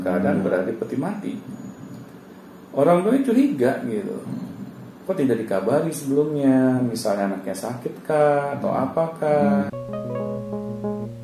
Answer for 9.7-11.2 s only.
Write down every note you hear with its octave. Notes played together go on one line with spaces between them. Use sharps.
B2 C#5
G#3 D#5
B2
B4
G#3 C#5
A#2
G#3
A#2
G#3
A#2